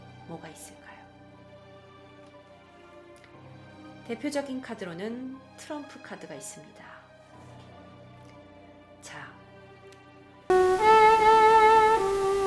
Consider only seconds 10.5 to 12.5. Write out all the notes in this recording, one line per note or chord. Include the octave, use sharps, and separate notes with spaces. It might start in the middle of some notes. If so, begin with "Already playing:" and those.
Already playing: F#4
A4
A4
G4